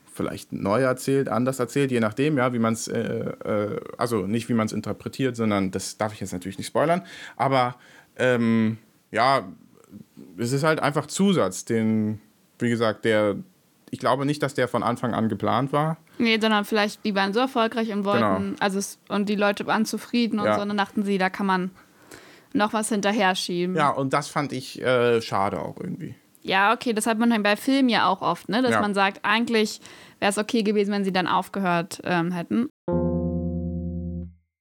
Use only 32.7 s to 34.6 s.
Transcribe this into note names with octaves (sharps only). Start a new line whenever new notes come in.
E2 F3